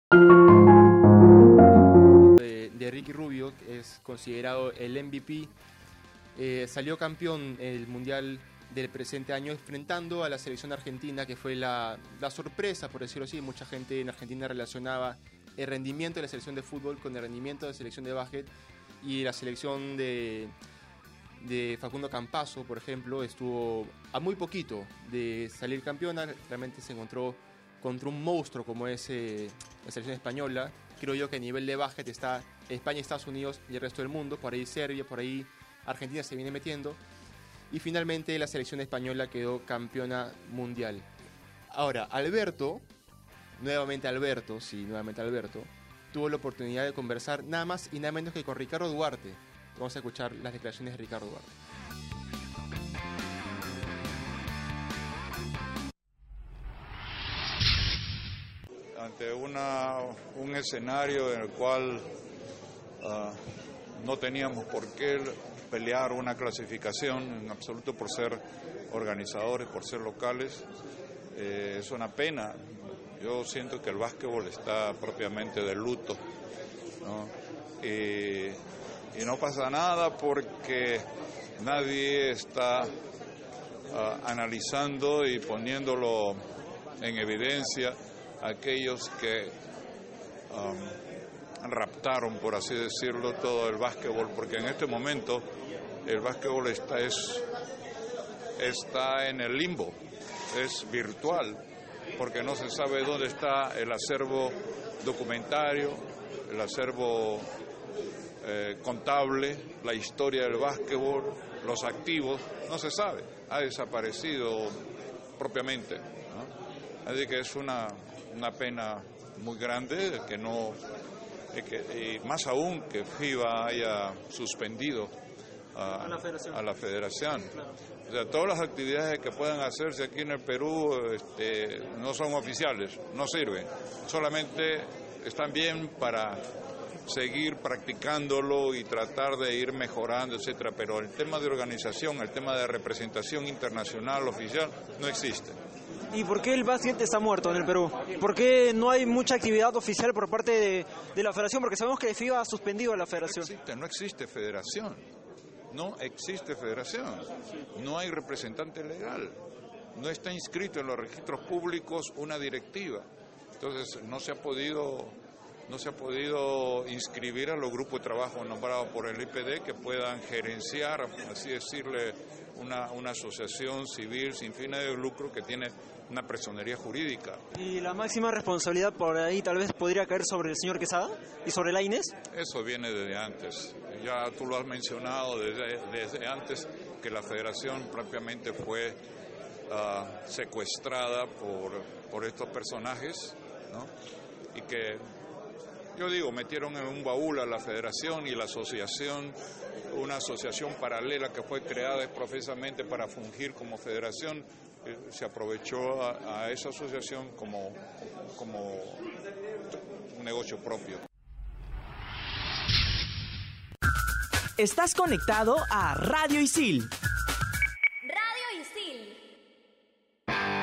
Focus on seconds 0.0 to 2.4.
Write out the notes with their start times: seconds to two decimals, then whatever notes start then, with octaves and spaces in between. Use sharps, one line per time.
0.12 F3 F6
0.29 F3 C#6
0.48 G#2 C6
0.66 F3 G#5
0.85 F3
1.04 G#2
1.21 F3
1.40 A#3
1.58 F#2 F5
1.76 F#2
1.94 F3
2.13 F3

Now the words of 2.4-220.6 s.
de, de Ricky Rubio, que es considerado el MVP, eh, salió campeón el Mundial del presente año enfrentando a la selección argentina, que fue la, la sorpresa, por decirlo así. Mucha gente en Argentina relacionaba el rendimiento de la selección de fútbol con el rendimiento de la selección de básquet y la selección de, de Facundo Campazo, por ejemplo, estuvo a muy poquito de salir campeona. Realmente se encontró contra un monstruo como es eh, la selección española. Creo yo que a nivel de básquet está España, Estados Unidos y el resto del mundo. Por ahí Serbia, por ahí Argentina se viene metiendo. Y finalmente la selección española quedó campeona mundial. Ahora, Alberto, nuevamente Alberto, sí, nuevamente Alberto, tuvo la oportunidad de conversar nada más y nada menos que con Ricardo Duarte. Vamos a escuchar las declaraciones de Ricardo Duarte. ante una, un escenario en el cual ah, no teníamos por qué pelear una clasificación en absoluto por ser organizadores, por ser locales. Eh, es una pena. Yo siento que el básquetbol está propiamente de luto. ¿no? Y, y no pasa nada porque nadie está ah, analizando y poniéndolo en evidencia aquellos que um, raptaron, por así decirlo, todo el básquetbol, porque en este momento el básquetbol está, es, está en el limbo, es virtual, porque no se sabe dónde está el acervo documentario, el acervo eh, contable, la historia del básquetbol, los activos, no se sabe, ha desaparecido propiamente. Así que es una, una pena muy grande que no, que, y más aún que FIBA haya suspendido a, A la federación. a la federación. O sea, todas las actividades que puedan hacerse aquí en el Perú este, no son oficiales, no sirven. Solamente están bien para seguir practicándolo y tratar de ir mejorando, etcétera. Pero el tema de organización, el tema de representación internacional oficial no existe. ¿Y por qué el básquet está muerto en el Perú? ¿Por qué no hay mucha actividad oficial por parte de, de la federación? Porque sabemos que FIBA ha suspendido a la No federación. existe, no existe federación. No existe federación. No hay representante legal. No está inscrito en los registros públicos una directiva. Entonces no se ha podido no se ha podido inscribir a los grupos de trabajo nombrados por el IPD que puedan gerenciar, así decirle, una, una asociación civil sin fines de lucro que tiene una personería jurídica. Y la máxima responsabilidad por ahí tal vez podría caer sobre el señor Quesada y sobre la Inés. Eso viene desde antes. Ya tú lo has mencionado desde, desde antes que la federación propiamente fue ah, secuestrada por, por estos personajes, ¿no? Y que, yo digo, metieron en un baúl a la federación y la asociación, una asociación paralela que fue creada exprofesamente para fungir como federación, eh, se aprovechó a, a esa asociación como, como un negocio propio. Estás conectado a Radio Isil.